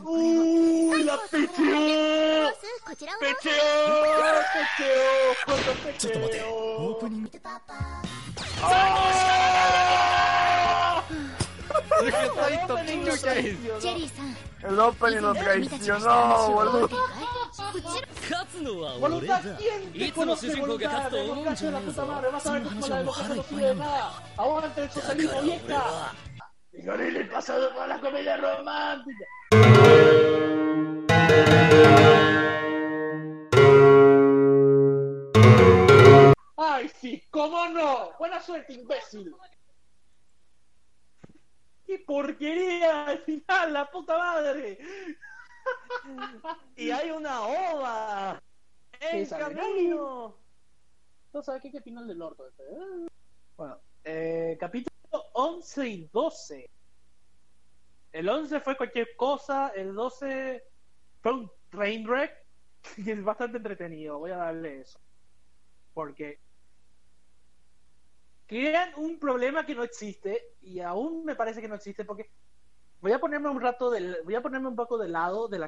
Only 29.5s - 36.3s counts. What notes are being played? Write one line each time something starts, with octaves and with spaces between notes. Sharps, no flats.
A2
B2
C#3
D#3
E3
D#3
D#3
E3
D#3
C#3
D#3
B2
C#3
A2
B2
F#2
C#3
B2
C#3